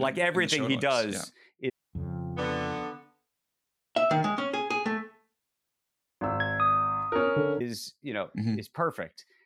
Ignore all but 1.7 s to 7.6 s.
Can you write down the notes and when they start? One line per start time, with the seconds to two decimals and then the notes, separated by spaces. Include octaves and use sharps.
1.95 F2 C#3
2.37 D3 B3
3.96 E5
4.11 D#3
4.24 G#3
4.38 C#4
4.53 G#4
4.70 G#4
4.86 A3
6.21 G#1 E6
6.40 G#6
6.60 D#6
7.12 C#4 A#4
7.36 D3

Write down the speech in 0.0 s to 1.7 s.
Like in, everything in he does yeah.